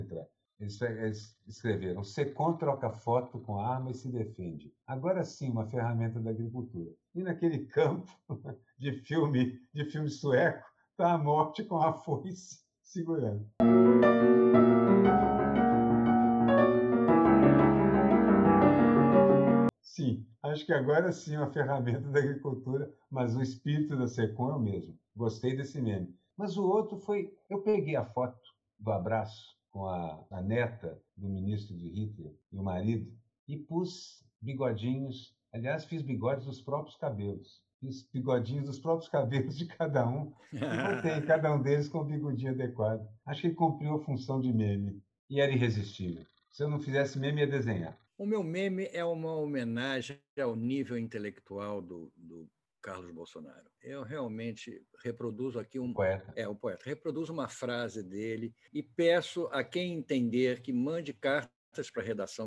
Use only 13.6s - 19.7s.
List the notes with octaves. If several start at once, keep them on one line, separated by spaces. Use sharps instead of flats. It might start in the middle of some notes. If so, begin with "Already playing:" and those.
Already playing: A#2 A#3 E5
F#3
B3
A#3 D5
B2
B2
A#2 E5
A#3
G3
C#2 F#5
C#2
C#2
A#3 F#5
A#2
A#2
A#2 F#5
A#3
A#2
C#5
B2 D5
B2
A#3
E3 E4
C#2 E4
C#3 D4
C#2 E4
G3
C#2
A#3 E4
G2
E3
C#3 D4
A#3
C#3
G3 C#4
C#3
A#3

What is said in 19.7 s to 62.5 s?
Sim, acho que agora sim uma ferramenta da agricultura, mas o espírito da SECOM é o mesmo. Gostei desse meme. Mas o outro foi: eu peguei a foto do abraço com a, a neta do ministro de Hitler e o marido e pus bigodinhos Aliás, fiz bigodes dos próprios cabelos. Fiz bigodinhos dos próprios cabelos de cada um e botei cada um deles com o bigodinho adequado. Acho que cumpriu a função de meme e era irresistível. Se eu não fizesse meme, ia desenhar. O meu meme é uma homenagem ao nível intelectual do, do Carlos Bolsonaro. Eu realmente reproduzo aqui um. Poeta. É, o poeta. Reproduzo uma frase dele e peço a quem entender que mande cartas para a redação